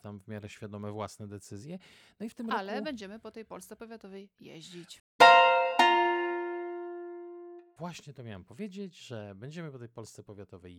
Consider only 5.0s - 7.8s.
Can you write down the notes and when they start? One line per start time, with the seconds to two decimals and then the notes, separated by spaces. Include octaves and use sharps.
5.20 C5 F5 A#5
5.79 F4 A#5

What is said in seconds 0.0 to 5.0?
tam w miarę świadome własne decyzje. No i w tym Ale roku... będziemy po tej Polsce powiatowej jeździć.